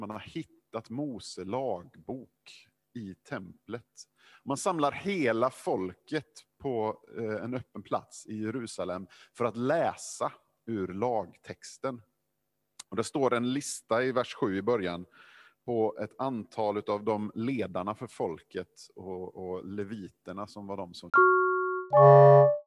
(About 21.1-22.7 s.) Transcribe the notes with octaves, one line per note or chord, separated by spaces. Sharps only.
F#4 C#6 F6
C#3 D5 G#5 C#6